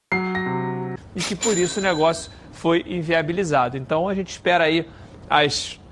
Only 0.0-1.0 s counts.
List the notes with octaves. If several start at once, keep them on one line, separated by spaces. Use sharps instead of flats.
F#3 C7
A#6
C3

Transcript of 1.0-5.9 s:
e que por isso o negócio foi inviabilizado. Então a gente espera aí as